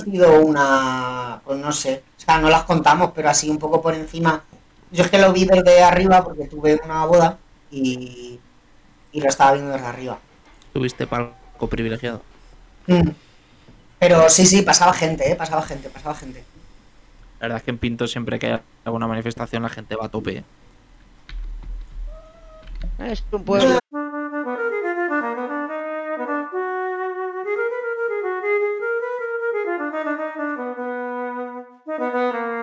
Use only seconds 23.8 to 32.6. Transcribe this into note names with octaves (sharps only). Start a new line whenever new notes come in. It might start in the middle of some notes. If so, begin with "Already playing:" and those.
D4
D4
D4
B3
A#4
G#4
F4
F4
D4
A#3
B3
D4
D#4
B3
D4
F#4
G#4
A#4
B4
A#4
A#4
G#4
F#4
G#4
G#4
A#4
B4
A#4
A#4
G#4
F4
D4
D#4
D4
D#4
D4
B3
B3
D#4
B3
B3
A#3